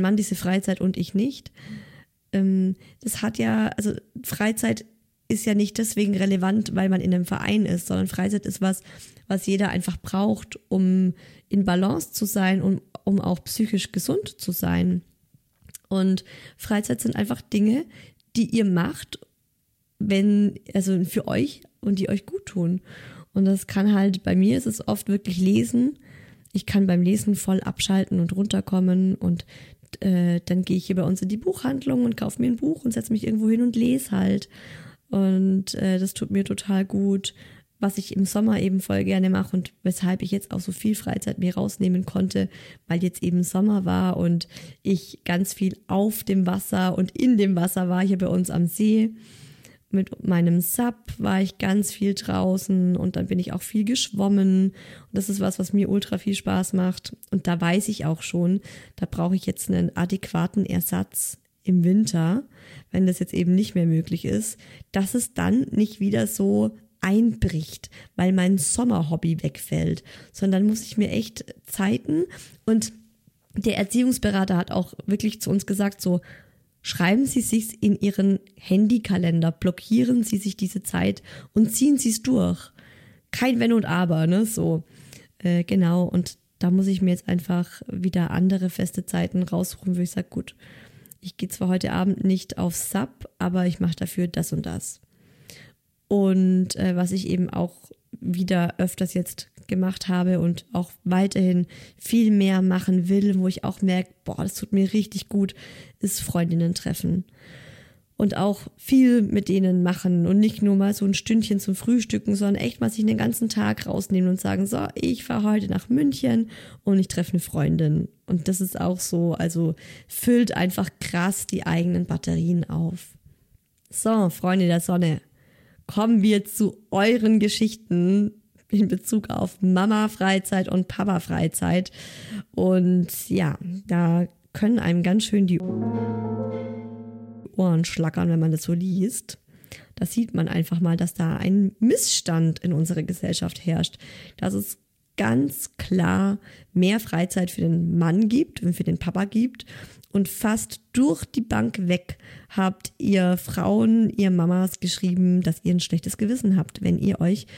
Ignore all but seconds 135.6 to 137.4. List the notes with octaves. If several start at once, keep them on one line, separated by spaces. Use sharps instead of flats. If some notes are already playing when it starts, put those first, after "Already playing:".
Already playing: F#3
A2
A#3
A4
A#3
A4
C5
A4